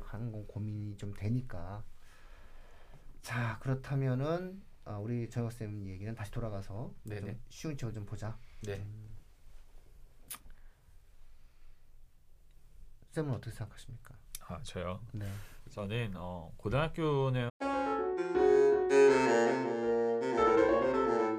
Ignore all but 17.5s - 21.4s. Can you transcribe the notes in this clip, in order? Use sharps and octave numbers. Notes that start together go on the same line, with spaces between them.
C#4 C#5
C5
A4
F#4
F3
C#3 F#4
F4
F#4
C#3
C3 A4
A#2
C3
A#2
A#4
C3
A#2
A4
A2 A#4
A2 C5
A#2 C#5
C3 C5
C3 A4
A#2
A2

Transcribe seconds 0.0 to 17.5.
가는 건 고민이 좀 되니까. 자 그렇다면은 아, 우리 정혁 쌤 얘기는 다시 돌아가서 네네. 좀 쉬운 책을 좀 보자. 네. 쌤은 어떻게 생각하십니까? 아 저요. 네. 저는 어, 고등학교는